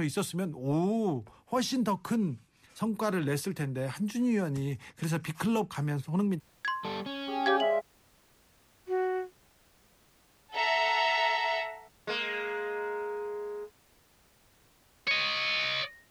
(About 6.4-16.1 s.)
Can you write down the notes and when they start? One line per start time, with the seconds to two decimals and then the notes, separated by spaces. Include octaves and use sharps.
6.65 C6 G#6
6.85 G3 A4
7.06 C#4
7.27 G4 G#4
7.46 G4 C#5 D5 F5 G#6
7.60 G#3 F4 E5 F#7
8.88 F#4
10.53 A4 E5 F#5 A#5
12.07 G#3 A#3
15.08 C#5 D#5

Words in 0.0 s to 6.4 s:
있었으면 오 훨씬 더큰 성과를 냈을 텐데 한준희 의원이 그래서 빅클럽 가면 손흥민